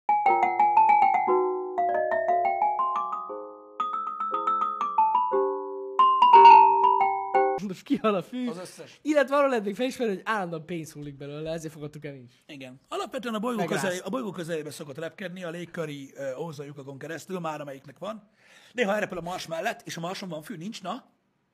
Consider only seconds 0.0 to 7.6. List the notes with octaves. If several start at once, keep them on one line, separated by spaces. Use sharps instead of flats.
G#5
F4 A#4 C#5 G5
F#5
G#5
A5
G#5
G5
F#5
D#4 F#4 B4
F5
D5
D#5
E5
F#4 A4 C#5 F5
G5
G#5
C6
D6
D#6
D#4 G#4 C5
D#6
E6
D#6
E6
E4 G#4 C5 D#6
E6
D#6
D6
A5
B5
D4 G4 C5
C6
B5
D4 G4 A#4 A#5
A#5
A5
B5
G5
D#4 G4 C5 G5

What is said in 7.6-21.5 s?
fontos, kihal a fű. Az összes. Illetve arról lehet még felismerni, hogy állandóan pénz hullik belőle, ezért fogadtuk el is. Igen. Alapvetően a bolygó, közelé, a bolygó közelébe szokott repkedni a légköri uh, ózonlyukakon keresztül, már amelyiknek van. Néha elrepel a Mars mellett, és a Marson van fű, nincs, na?